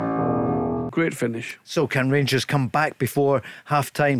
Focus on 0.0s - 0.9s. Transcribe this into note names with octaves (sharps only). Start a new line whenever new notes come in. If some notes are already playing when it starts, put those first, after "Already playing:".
Already playing: A1
E1
E1